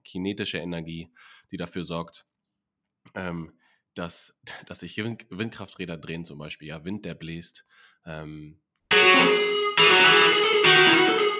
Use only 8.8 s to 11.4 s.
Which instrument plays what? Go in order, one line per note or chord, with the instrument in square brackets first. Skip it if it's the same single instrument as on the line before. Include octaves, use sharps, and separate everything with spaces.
[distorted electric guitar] F#3 [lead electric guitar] G#4
[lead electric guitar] F#4
C4
A4
G#4
[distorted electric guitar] E3 [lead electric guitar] G#4
[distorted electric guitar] F#3 [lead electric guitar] F#4
[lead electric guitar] F#4
[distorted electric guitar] E3
[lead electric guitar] G#4
G#4
G#4
A4
G#4
[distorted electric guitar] D#3 [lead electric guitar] F#4
[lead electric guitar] F#4
E4
F#4
A4
G#4